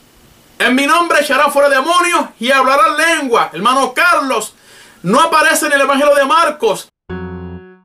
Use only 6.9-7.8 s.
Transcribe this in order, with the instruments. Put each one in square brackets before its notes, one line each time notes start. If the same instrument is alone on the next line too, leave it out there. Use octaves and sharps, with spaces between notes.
[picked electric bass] F2 [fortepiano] F#3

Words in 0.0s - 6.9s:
En mi nombre echará fuera demonios y hablará lengua. Hermano Carlos, no aparece en el Evangelio de Marcos.